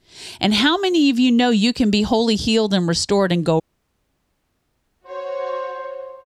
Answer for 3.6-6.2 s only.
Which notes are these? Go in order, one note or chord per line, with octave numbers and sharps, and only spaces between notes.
F#4 C5 C#5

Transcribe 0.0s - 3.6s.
And how many of you know you can be wholly healed and restored and go